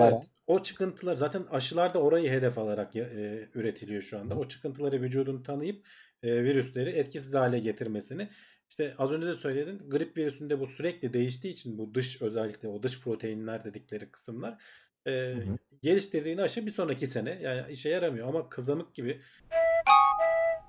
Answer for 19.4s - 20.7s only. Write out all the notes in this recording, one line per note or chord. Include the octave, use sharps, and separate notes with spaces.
E5
G5 G#5 C#6 D#6
E5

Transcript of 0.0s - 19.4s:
Evet, evet. O çıkıntılar zaten aşılar da orayı hedef alarak e, üretiliyor şu anda. O çıkıntıları vücudun tanıyıp e, virüsleri etkisiz hale getirmesini. İşte az önce de söyledin grip virüsünde bu sürekli değiştiği için bu dış özellikle o dış proteinler dedikleri kısımlar e, Hı hı. geliştirdiğin aşı bir sonraki sene yani işe yaramıyor ama kızamık gibi